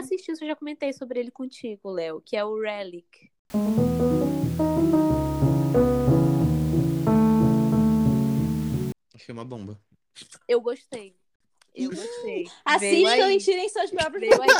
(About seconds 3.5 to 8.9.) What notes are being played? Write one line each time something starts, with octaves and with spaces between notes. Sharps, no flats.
G#3
A3
E2 B3
B3
D#3 F#3
C#4
E2
D#4
D#3 F#3 E4
D#4
C#2
C#3 E3
C#2 B3
C#3 E3
D#2
C#3 E3
D#2 A3
C#3 E3
D#2 A3
C#3 F#3
D#2
C#3 F#3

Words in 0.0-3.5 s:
assistiu, se eu já comentei sobre ele contigo, Léo, que é o Relic.